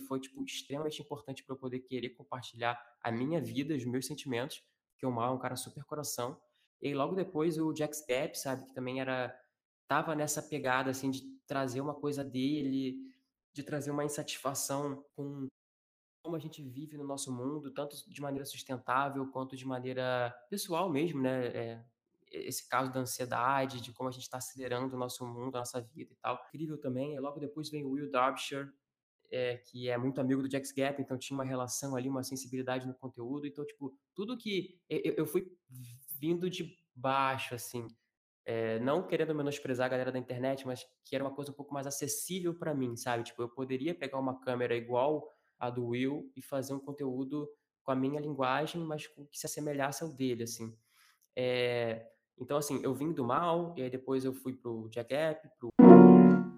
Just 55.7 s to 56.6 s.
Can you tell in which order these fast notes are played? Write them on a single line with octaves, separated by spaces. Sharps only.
B3 F#3 A#3 D3 F4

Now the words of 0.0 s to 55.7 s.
foi, tipo, extremamente importante para eu poder querer compartilhar a minha vida, os meus sentimentos, porque o Mal é um cara super coração. E logo depois o Jack Step, sabe? Que também era tava nessa pegada, assim, de trazer uma coisa dele, de trazer uma insatisfação com como a gente vive no nosso mundo, tanto de maneira sustentável quanto de maneira pessoal mesmo, né? É, esse caso da ansiedade, de como a gente está acelerando o nosso mundo, a nossa vida e tal. Incrível também. E logo depois vem o Will Derbyshire, é, que é muito amigo do Jax Gap, então tinha uma relação ali, uma sensibilidade no conteúdo. Então, tipo, tudo que eu, eu fui vindo de baixo, assim, é, não querendo menosprezar a galera da internet, mas que era uma coisa um pouco mais acessível para mim, sabe? Tipo, eu poderia pegar uma câmera igual a do Will e fazer um conteúdo com a minha linguagem, mas que se assemelhasse ao dele, assim. É, então, assim, eu vim do mal, e aí depois eu fui pro Jack App, pro